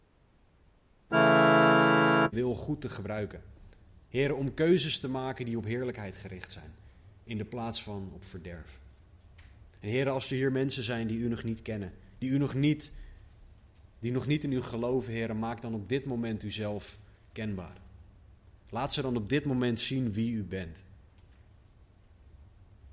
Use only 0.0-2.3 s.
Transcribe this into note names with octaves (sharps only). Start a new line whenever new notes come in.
C#3 E3 A3 E4 F6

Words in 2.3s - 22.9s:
wil goed te gebruiken. Heren, om keuzes te maken die op heerlijkheid gericht zijn, in de plaats van op verderf. En heren, als er hier mensen zijn die u nog niet kennen, die u nog niet die nog niet in u geloven, Heer, maak dan op dit moment uzelf kenbaar. Laat ze dan op dit moment zien wie u bent.